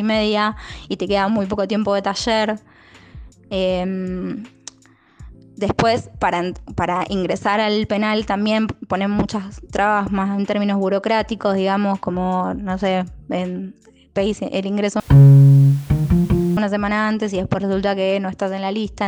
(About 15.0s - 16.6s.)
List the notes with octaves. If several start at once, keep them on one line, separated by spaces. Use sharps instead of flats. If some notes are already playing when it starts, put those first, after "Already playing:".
C#3
D#3
F3
F3